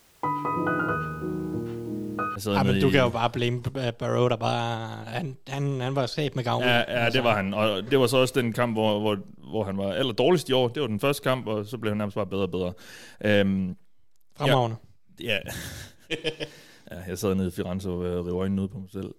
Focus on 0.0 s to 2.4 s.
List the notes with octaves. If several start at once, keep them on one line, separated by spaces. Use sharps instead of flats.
D3 B5 D#6
B5 D#6
F3 B3 D#4
D#6 F#6
F6
D#2 D#6 F#6
D#3 F#3
A#2
G#3 D#4
D#6 F#6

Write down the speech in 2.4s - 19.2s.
Ja, men du i- kan jo bare blame uh, Barrow, der bare... Han, han, han var sat med gavn. Ja, ja, det var han. Og det var så også den kamp, hvor, hvor, hvor han var aller dårligst i år. Det var den første kamp, og så blev han nærmest bare bedre og bedre. Øhm, Fremragende. ja. ja, jeg sad nede i Firenze og øh, rev øjnene ud på mig selv.